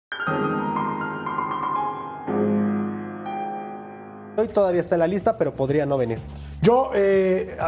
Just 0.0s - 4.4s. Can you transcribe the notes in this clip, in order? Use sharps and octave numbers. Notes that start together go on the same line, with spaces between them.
G6
F6
G1 F2 D#3 G#3 D#6
D#6
A#5
C6
F6
C6
C6
C6
C6
G#5
G#1 G#2 F3 G#3
G5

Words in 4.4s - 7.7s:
hoy todavía está en la lista, pero podría no venir. Yo eh,